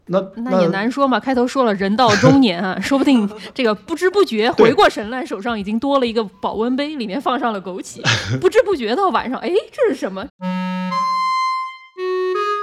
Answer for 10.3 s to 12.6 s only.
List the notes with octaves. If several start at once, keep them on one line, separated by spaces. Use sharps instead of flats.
F#3
C6
F#4
G#4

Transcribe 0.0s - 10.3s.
那那也难说嘛。开头说了，人到中年啊， 说不定这个不知不觉回过神来，手上已经多了一个保温杯，里面放上了枸杞。不知不觉到晚上，哎，这是什么？